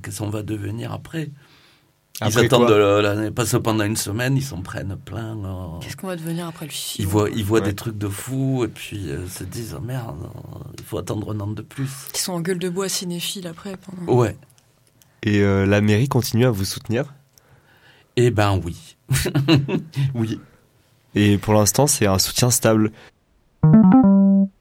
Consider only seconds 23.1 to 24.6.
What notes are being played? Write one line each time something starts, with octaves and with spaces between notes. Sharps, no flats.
D#3
A3
F#3
C4
G3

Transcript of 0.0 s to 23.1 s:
qu'est-ce qu'on va devenir après? Ils Après attendent l'année, parce que pendant une semaine, ils s'en prennent plein. Qu'est-ce qu'on va devenir après le film ils voient, ils voient Ouais. des trucs de fou et puis euh, se disent oh, merde, il faut attendre un an de plus. Ils sont en gueule de bois cinéphile après. Pendant... Ouais. Et euh, la mairie continue à vous soutenir? Eh ben oui. oui. Et pour l'instant, c'est un soutien stable.